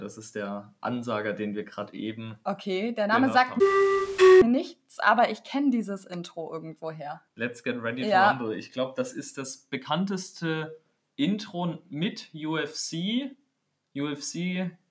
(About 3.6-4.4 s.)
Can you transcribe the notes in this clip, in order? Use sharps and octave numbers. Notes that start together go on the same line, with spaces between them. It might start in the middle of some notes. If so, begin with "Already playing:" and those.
Already playing: G4
F#4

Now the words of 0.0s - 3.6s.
Das ist der Ansager, den wir gerade eben okay. Der Name sagt haben.